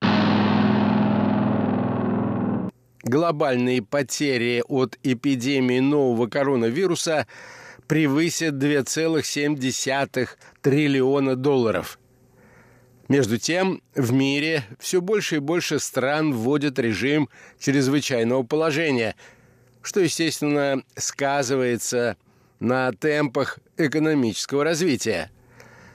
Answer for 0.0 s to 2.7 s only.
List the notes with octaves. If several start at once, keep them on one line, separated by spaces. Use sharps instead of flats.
B1 G#2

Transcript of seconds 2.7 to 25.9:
глобальные потери от эпидемии нового коронавируса превысят 2,7 триллиона долларов. Между тем, в мире все больше и больше стран вводят режим чрезвычайного положения, что, естественно, сказывается на темпах экономического развития.